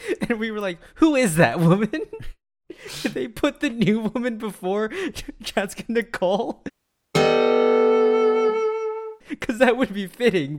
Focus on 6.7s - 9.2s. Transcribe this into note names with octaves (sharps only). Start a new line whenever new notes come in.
G3 B3 A4 D#5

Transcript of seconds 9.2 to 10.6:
Because that would be fitting,